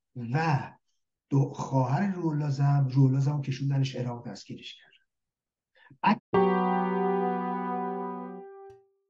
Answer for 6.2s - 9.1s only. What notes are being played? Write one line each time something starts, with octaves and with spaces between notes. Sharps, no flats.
F#3 B3 G4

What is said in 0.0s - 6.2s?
و دو خواهر روح الله زم روح الله زم کشوندنش عراق دستگیرش کرد. بعد